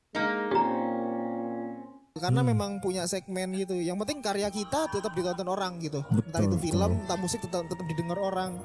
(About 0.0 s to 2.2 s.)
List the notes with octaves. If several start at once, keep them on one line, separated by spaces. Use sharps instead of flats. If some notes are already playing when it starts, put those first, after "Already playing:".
G#3 A#3 D#4
A#2 C4 C#4 G4 A#5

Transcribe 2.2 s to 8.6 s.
Karena Hmm. memang punya segmen gitu. Yang penting karya kita tetap ditonton orang gitu. Entah Betul, itu film betul. entah musik tetap tetap didengar orang.